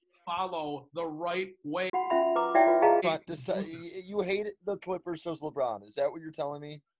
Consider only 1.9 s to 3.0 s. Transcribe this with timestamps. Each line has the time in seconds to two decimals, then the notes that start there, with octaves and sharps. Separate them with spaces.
1.93 F#4 F#5 B5
2.10 C#4 F4 E5 B5
2.36 B4 A#5 D6
2.54 E4 F#4 C#5 D5 E5 G5
2.67 F4 B4
2.82 G#4 B4 D#5 F5 A5 A#5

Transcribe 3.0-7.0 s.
But to just, do uh, you hate the Clippers, so's LeBron. Is that what you're telling me?